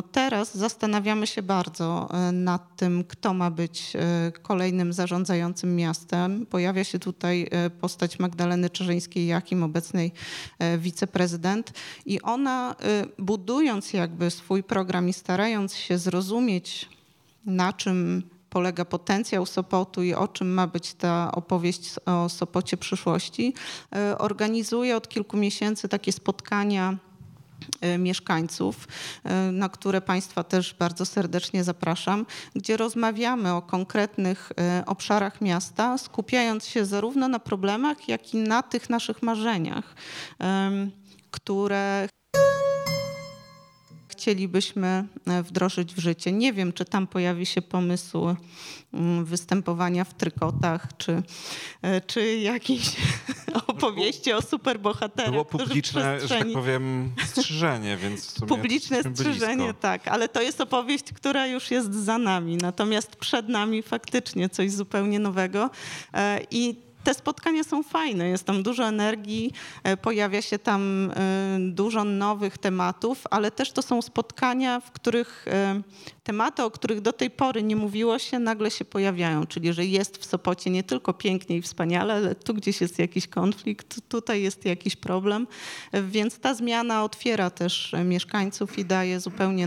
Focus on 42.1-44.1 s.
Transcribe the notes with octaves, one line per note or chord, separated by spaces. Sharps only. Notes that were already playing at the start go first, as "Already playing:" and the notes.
C#5
C6